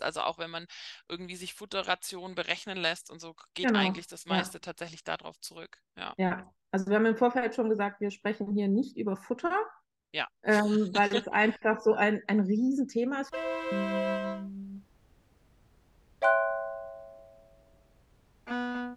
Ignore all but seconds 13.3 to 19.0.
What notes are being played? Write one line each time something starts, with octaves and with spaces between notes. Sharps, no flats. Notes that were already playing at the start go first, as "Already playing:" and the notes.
E4 C5
G3
C#5 E5 G5 C6 F#6
B3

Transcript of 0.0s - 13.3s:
Also auch wenn man irgendwie sich Futterrationen berechnen lässt und so, geht genau. eigentlich das meiste ja. tatsächlich darauf zurück. Ja. ja, also wir haben im Vorfeld schon gesagt, wir sprechen hier nicht über Futter. Ja. Ähm, weil es einfach so ein, ein Riesenthema ist.